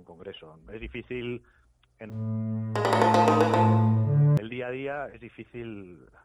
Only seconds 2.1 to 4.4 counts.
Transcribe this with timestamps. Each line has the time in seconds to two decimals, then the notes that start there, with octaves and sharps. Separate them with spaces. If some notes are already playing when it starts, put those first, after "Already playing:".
Already playing: A2
2.75 G#3
2.85 G3
2.93 F#3
3.02 F3
3.14 F3
3.28 D#3
3.41 E3
3.53 A2 F3
4.06 D3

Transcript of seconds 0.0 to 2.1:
un congreso. Es difícil en